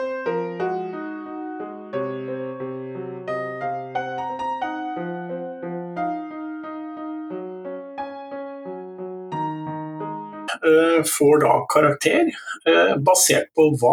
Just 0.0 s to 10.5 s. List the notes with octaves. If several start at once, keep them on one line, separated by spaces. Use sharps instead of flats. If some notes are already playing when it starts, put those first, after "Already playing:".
Already playing: C4 C5
F3 A#4
G#3 F#4
D#4
D#4
G#3
C3 C#5
C4
C3
F#3
C3 D#5
C3 F5
C4 F#5
A#5
C4
A#5
D#4 F#5
F3
C4
F3
D#4 F5
D#4
D#4
D#4
F#3
C#4
C#4 G#5
C#4
F#3
F#3
D#3 A#5
D#3
G#3
D#4